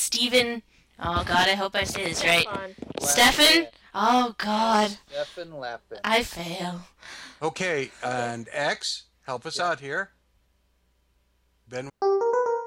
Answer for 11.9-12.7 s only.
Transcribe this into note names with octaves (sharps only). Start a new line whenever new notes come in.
G4
A#4
B4
A#4